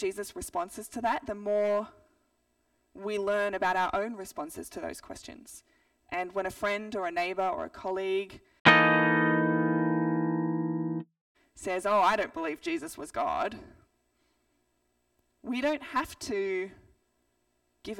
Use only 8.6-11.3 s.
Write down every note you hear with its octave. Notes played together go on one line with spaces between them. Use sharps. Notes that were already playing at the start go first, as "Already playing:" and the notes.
E3 A#3 D#4 A4 D#5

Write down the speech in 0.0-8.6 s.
Jesus' responses to that, the more we learn about our own responses to those questions. And when a friend or a neighbor or a colleague